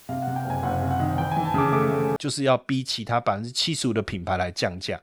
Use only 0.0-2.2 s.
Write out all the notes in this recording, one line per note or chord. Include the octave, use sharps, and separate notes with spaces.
C3 F5
F#5
C3
G5
F#1 G#5
F#1 F#5
C3
F#5
D#3
E3 G5
G#5
E3
A5
C#3 D6
A3 D6
A3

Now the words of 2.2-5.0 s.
就是要逼其他百分之七十五的品牌来降价。